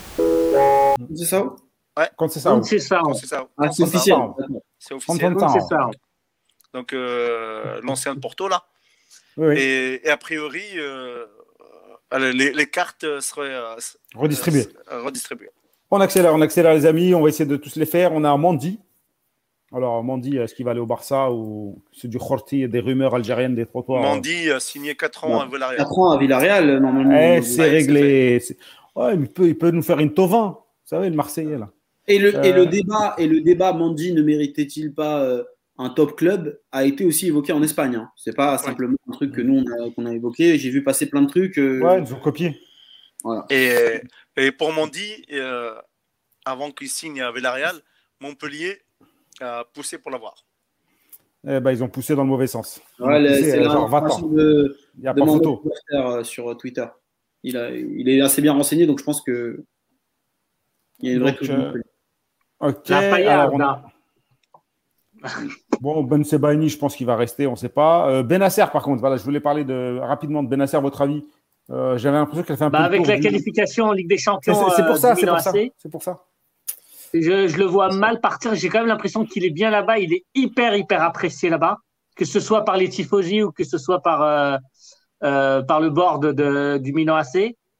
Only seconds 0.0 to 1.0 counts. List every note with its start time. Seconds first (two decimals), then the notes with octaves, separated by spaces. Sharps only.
0.18 E4 G#4 B4
0.52 G#4 C#5 G#5